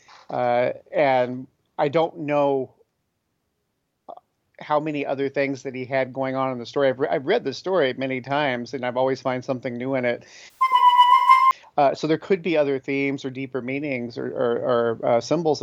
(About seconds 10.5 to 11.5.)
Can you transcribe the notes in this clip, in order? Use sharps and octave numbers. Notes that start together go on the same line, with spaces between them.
C6
B5
B5
B5
C6
C6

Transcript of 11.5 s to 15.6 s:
Uh, so there could be other themes or deeper meanings or, or, or uh, symbols